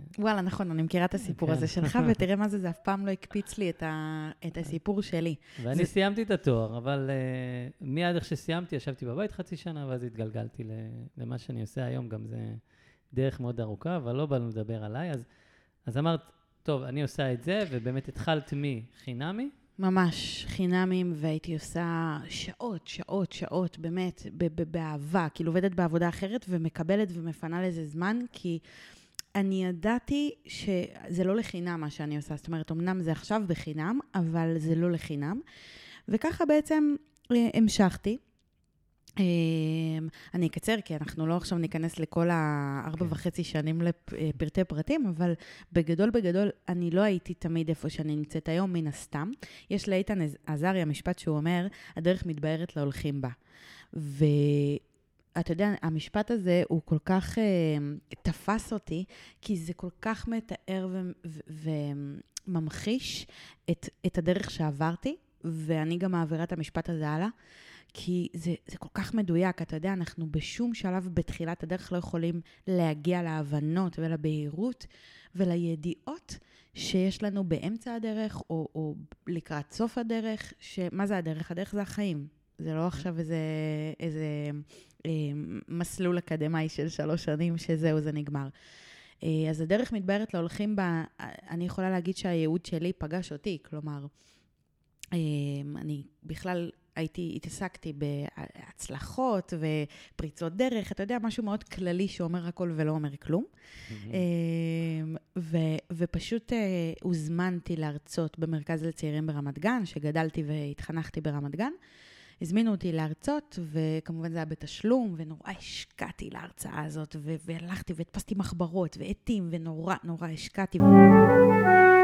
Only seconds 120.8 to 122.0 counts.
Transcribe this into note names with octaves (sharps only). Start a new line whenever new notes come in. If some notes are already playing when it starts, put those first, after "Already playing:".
Already playing: A1 A2 G3 C#4
G4
A4
B4
A4
F#4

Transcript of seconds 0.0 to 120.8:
וואלה, נכון, אני מכירה את הסיפור הזה כן. שלך, ותראה מה זה, זה אף פעם לא הקפיץ לי את, ה... את הסיפור שלי. ואני זה... סיימתי את התואר, אבל uh, מיד איך שסיימתי, ישבתי בבית חצי שנה, ואז התגלגלתי למה שאני עושה היום, גם זה דרך מאוד ארוכה, אבל לא באנו לדבר עליי. אז, אז אמרת, טוב, אני עושה את זה, ובאמת התחלת מחינמי, ממש חינמים, והייתי עושה שעות, שעות, שעות, באמת, באהבה, כאילו עובדת בעבודה אחרת ומקבלת ומפנה לזה זמן, כי אני ידעתי שזה לא לחינם מה שאני עושה. זאת אומרת, אמנם זה עכשיו בחינם, אבל זה לא לחינם. וככה בעצם אה, המשכתי. אמ, אני אקצר, כי אנחנו לא עכשיו ניכנס לכל הארבע כן. וחצי שנים לפרטי פרטים, אבל בגדול בגדול, אני לא הייתי תמיד איפה שאני נמצאת היום, מן הסתם. יש לאיתן עזריה משפט שהוא אומר, הדרך מתבהרת להולכים בה. ואתה יודע, המשפט הזה הוא כל כך uh, תפס אותי, כי זה כל כך מתאר וממחיש את, את הדרך שעברתי, ואני גם מעבירה את המשפט הזה הלאה. כי זה, זה כל כך מדויק, אתה יודע, אנחנו בשום שלב בתחילת הדרך לא יכולים להגיע להבנות ולבהירות ולידיעות שיש לנו באמצע הדרך או, או לקראת סוף הדרך, שמה זה הדרך? הדרך זה החיים. זה לא עכשיו איזה, איזה אה, מסלול אקדמאי של שלוש שנים שזהו, זה נגמר. אה, אז הדרך מתבהרת להולכים בה, אני יכולה להגיד שהייעוד שלי פגש אותי, כלומר, אה, אני בכלל הייתי, התעסקתי בהצלחות ופריצות דרך, אתה יודע, משהו מאוד כללי שאומר הכל ולא אומר כלום. Mm-hmm. ו, ופשוט הוזמנתי להרצות במרכז לצעירים ברמת גן, שגדלתי והתחנכתי ברמת גן. הזמינו אותי להרצות, וכמובן זה היה בתשלום, ונורא השקעתי להרצאה הזאת, ו- והלכתי והדפסתי מחברות ועטים, ונורא נורא השקעתי